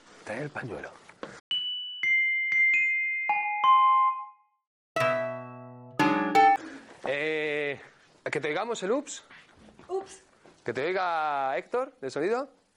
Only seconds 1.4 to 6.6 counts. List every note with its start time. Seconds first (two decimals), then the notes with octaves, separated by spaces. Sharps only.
1.51 F#7
2.03 C7
2.52 C7
2.74 D#7
3.29 G#5
3.64 C6
4.96 B2 E5
5.99 F#3 G#3 D4 D#4
6.35 A4 G5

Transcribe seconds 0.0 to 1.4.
Trae el pañuelo.